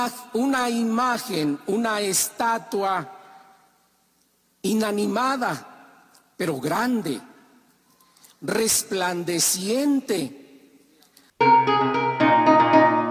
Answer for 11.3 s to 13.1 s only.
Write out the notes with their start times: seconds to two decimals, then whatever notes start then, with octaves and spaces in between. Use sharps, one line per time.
11.41 C3 A#4
11.67 G#4
11.81 C3
11.94 A#4
12.20 A#2 D#4
12.46 D#4
12.60 A#2
12.73 D#4